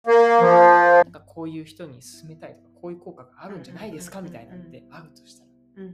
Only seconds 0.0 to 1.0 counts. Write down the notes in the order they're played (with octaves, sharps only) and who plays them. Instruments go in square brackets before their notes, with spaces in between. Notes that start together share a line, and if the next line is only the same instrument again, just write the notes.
[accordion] A#3
F3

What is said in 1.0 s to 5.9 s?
なんかこういう人に勧めたいとかこういう効果があるんじゃないですかうんみたいなんてあるとしたらうん。